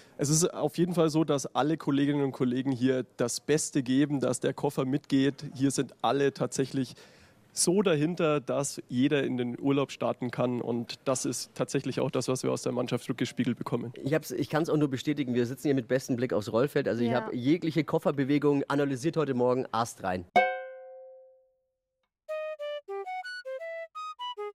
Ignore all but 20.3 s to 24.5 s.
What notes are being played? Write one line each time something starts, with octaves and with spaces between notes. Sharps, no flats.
C5 F#5
D#5
D5
G4
F#5
F#6
C5
E5
D#6
B5
G#4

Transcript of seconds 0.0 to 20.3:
Es ist auf jeden Fall so, dass alle Kolleginnen und Kollegen hier das Beste geben, dass der Koffer mitgeht. Hier sind alle tatsächlich so dahinter, dass jeder in den Urlaub starten kann. Und das ist tatsächlich auch das, was wir aus der Mannschaft rückgespiegelt bekommen. Ich, ich kann es auch nur bestätigen, wir sitzen hier mit bestem Blick aufs Rollfeld. Also ich Ja. habe jegliche Kofferbewegung analysiert heute Morgen, Ast rein.